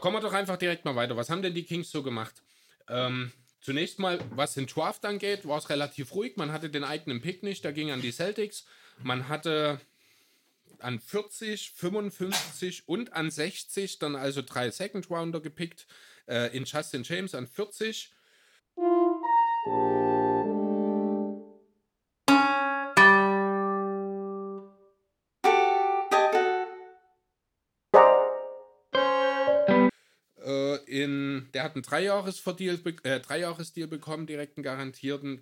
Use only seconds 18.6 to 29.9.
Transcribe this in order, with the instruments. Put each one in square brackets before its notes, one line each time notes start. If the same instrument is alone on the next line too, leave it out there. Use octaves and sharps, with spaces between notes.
[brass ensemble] E4 F4
A#5
A#1 G4 G#4 A5
G#3 A3 D4 G4 A4
[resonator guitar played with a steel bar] C#4
G3
[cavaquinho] F#4 G4 A4
G4 D#5 G#5 A5
F#4 A4
[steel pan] G#4 C5 D5 D#5 F#5 A#5
[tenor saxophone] C#4 [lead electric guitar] C5
[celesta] D5
[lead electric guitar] G3 B3